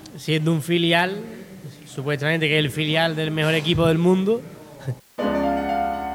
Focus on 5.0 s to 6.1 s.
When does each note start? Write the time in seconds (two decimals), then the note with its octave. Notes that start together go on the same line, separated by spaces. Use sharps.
5.18 C#2 C#3 F3 G#3 B3 D5
5.35 D5
5.43 F5
5.57 F#5
5.69 F5
5.93 F#5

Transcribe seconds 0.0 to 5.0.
siendo un filial, supuestamente que es el filial del mejor equipo del mundo,